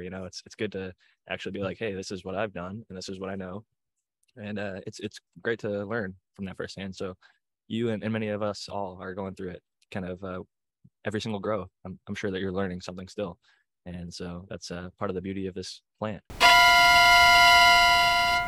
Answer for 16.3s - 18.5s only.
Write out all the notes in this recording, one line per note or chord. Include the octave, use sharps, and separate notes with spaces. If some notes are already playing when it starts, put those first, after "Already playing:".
F5 B5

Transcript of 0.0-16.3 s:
You know, it's it's good to actually be like, hey, this is what I've done and this is what I know. And uh, it's it's great to learn from that firsthand. So you and, and many of us all are going through it kind of uh, every single grow. I'm, I'm sure that you're learning something still. And so that's uh, part of the beauty of this plant.